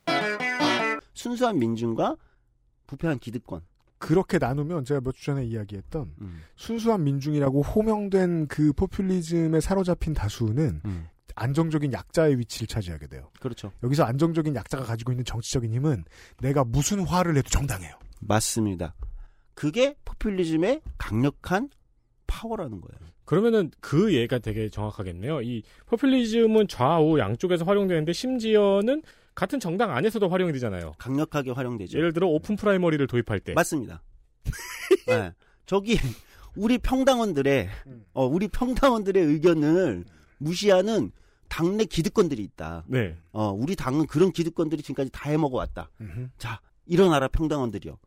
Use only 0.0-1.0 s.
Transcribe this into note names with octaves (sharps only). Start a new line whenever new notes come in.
C#3 B3 E4
G#3
B3
A#2 B3 D4
A3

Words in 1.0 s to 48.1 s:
순수한 민중과 부패한 기득권. 그렇게 나누면 제가 몇 주 전에 이야기했던 음. 순수한 민중이라고 호명된 그 포퓰리즘에 사로잡힌 다수는 음. 안정적인 약자의 위치를 차지하게 돼요. 그렇죠. 여기서 안정적인 약자가 가지고 있는 정치적인 힘은 내가 무슨 화를 해도 정당해요. 맞습니다. 그게 포퓰리즘의 강력한 파워라는 거예요. 그러면은 그 예가 되게 정확하겠네요. 이 포퓰리즘은 좌우 양쪽에서 활용되는데 심지어는 같은 정당 안에서도 활용이 되잖아요. 강력하게 활용되죠. 예를 들어 오픈 프라이머리를 도입할 때. 맞습니다. 네. 저기 우리 평당원들의 음. 어 우리 평당원들의 의견을 무시하는 당내 기득권들이 있다. 네. 어 우리 당은 그런 기득권들이 지금까지 다 해먹어 왔다. 자 일어나라 평당원들이요.